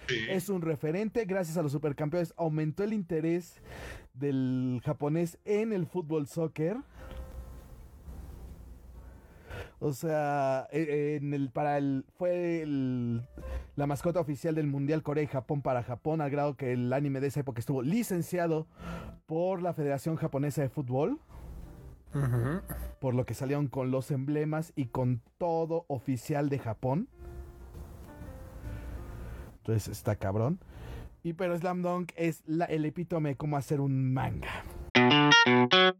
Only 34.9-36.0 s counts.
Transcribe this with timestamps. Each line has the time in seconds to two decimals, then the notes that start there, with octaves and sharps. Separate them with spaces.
34.96 B2
35.11 D3
35.32 A#4
35.46 B2
35.73 F#3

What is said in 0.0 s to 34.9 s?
Es un referente. Gracias a los supercampeones aumentó el interés del japonés en el fútbol soccer. O sea, e, e, en el, para el, fue la mascota oficial del Mundial Corea y Japón para Japón, al grado que el anime de esa época estuvo licenciado por la Federación Japonesa de Fútbol. Por lo que salieron con los emblemas y con todo oficial de Japón. Entonces está cabrón. Y pero Slam Dunk es la, el epítome de cómo hacer un manga